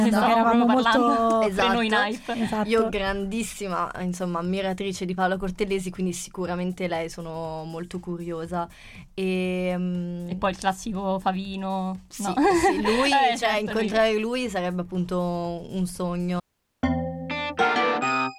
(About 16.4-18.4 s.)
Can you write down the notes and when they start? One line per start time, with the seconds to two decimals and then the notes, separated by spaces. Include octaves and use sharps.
16.83 E2 C4
17.31 D4
17.59 A3 A#3 D4 F4 G#4 A#4 F#5 G5
17.76 B3 E4 D5
18.02 C3 G5 D#6 D#7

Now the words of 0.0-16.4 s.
dicendo che eravamo molto esatto. in hype. Esatto. Io grandissima, insomma, ammiratrice di Paola Cortellesi, quindi sicuramente lei sono molto curiosa. E, um, e poi il classico Favino. Sì, no. sì lui, Eh, cioè certo, incontrare lui sarebbe appunto un sogno.